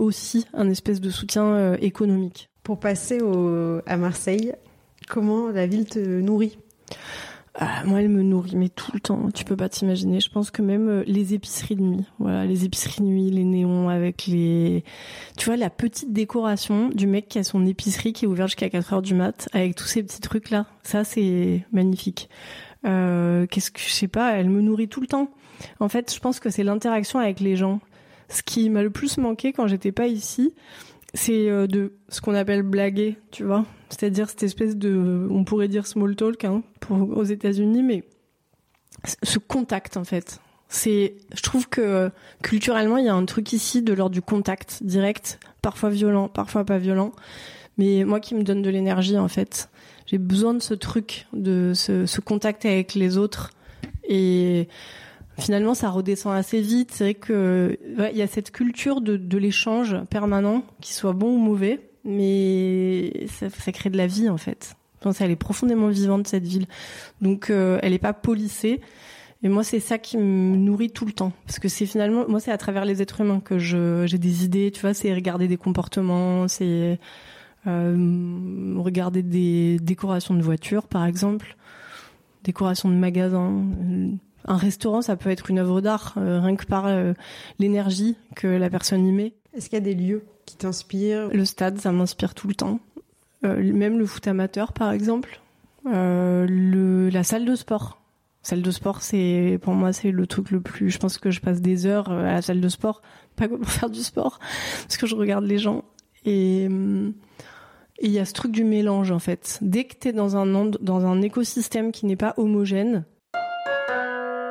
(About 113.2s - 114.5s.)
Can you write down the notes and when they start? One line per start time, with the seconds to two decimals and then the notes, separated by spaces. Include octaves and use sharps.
113.34 F5
113.66 C#5
113.88 B3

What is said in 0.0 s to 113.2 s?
aussi un espèce de soutien euh, économique. Pour passer au, à Marseille, comment la ville te nourrit? Ah, moi, elle me nourrit, mais tout le temps. Tu peux pas t'imaginer. Je pense que même euh, les épiceries de nuit, voilà, les épiceries de nuit, les néons avec les, tu vois, la petite décoration du mec qui a son épicerie qui est ouverte jusqu'à 4 heures du mat, avec tous ces petits trucs là. Ça, c'est magnifique. Euh, qu'est-ce que je sais pas, elle me nourrit tout le temps. En fait, je pense que c'est l'interaction avec les gens. Ce qui m'a le plus manqué quand j'étais pas ici, c'est euh, de ce qu'on appelle blaguer, tu vois. C'est-à-dire cette espèce de, on pourrait dire small talk hein, pour, aux États-Unis, mais ce contact en fait. C'est, je trouve que culturellement il y a un truc ici de l'ordre du contact direct, parfois violent, parfois pas violent, mais moi qui me donne de l'énergie en fait. J'ai besoin de ce truc, de ce, ce contact avec les autres et finalement ça redescend assez vite. C'est vrai que il y a cette culture de, de l'échange permanent, qu'il soit bon ou mauvais, mais ça, ça, crée de la vie en fait. Je pense qu'elle est profondément vivante cette ville, donc euh, elle est pas polissée. Et moi, c'est ça qui me nourrit tout le temps, parce que c'est finalement, moi, c'est à travers les êtres humains que je j'ai des idées. Tu vois, c'est regarder des comportements, c'est euh, regarder des décorations de voitures, par exemple, décorations de magasins un restaurant, ça peut être une œuvre d'art, euh, rien que par euh, l'énergie que la personne y met. Est-ce qu'il y a des lieux qui t'inspirent? Le stade, ça m'inspire tout le temps. Euh, même le foot amateur, par exemple. le, la salle de sport. Salle de sport, c'est pour moi c'est le truc le plus. Je pense que je passe des heures à la salle de sport, pas pour faire du sport, parce que je regarde les gens et il y a ce truc du mélange en fait. Dès que t'es dans un dans un écosystème qui n'est pas homogène,